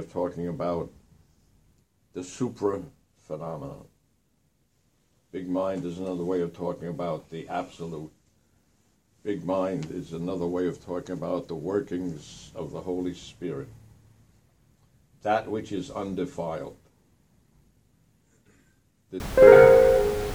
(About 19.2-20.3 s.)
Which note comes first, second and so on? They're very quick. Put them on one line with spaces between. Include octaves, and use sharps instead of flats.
C5 G#4 A#4 F#5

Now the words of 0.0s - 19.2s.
of talking about the supra phenomenon. Big mind is another way of talking about the absolute. Big mind is another way of talking about the workings of the Holy Spirit. That which is undefiled. The